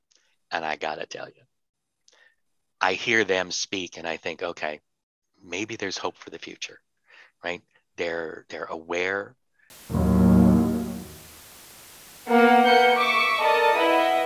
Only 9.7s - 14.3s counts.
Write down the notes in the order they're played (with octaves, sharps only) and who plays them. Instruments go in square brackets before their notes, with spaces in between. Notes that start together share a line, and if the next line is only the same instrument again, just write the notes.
[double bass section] D#2 A2 F#3
[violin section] A#3 B3 F#5
A#3 B4 F#5 G6 C#7
E5 C#6 D6
A4 A#4 D5 D#5 A5 D#6
E4 B4 D#5 E5 F#5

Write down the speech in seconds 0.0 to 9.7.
And I got to tell you, I hear them speak and I think, okay, maybe there's hope for the future, right? They're, they're aware,